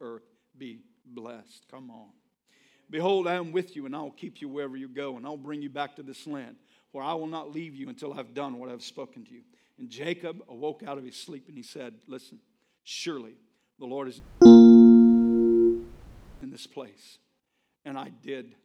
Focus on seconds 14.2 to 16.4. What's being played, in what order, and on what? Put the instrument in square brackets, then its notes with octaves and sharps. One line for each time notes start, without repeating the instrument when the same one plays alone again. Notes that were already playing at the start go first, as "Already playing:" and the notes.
[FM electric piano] A#3 F4